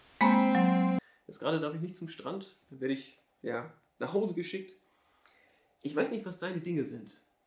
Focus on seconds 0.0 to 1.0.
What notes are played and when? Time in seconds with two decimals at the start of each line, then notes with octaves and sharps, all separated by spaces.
0.21 G#3 A#3 C4 B5
0.55 F#3